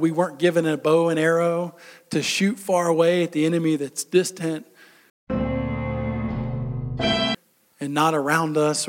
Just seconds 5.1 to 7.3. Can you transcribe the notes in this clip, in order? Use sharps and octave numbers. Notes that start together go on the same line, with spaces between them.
D2 A#2 A3 A#3 C4
D1 B2 D3
C2 A3 E5 G6 D7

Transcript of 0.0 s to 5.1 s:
We weren't given a bow and arrow to shoot far away at the enemy that's distant